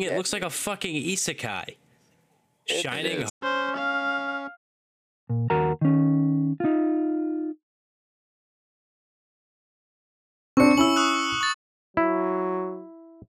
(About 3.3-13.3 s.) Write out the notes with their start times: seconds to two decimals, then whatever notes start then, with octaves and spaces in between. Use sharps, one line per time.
3.43 C#4 C5
3.77 F5
5.30 A#2
5.50 D#2 F#4 A#4 F#5 A#5
5.81 D#3 C#4
6.60 D#4 F4
10.57 C4 D4 C#6 C#7
10.77 C#4 E4 E6 F#7
10.96 C#6 D#6 F#6
11.41 C#6 A6
11.97 F#3 E4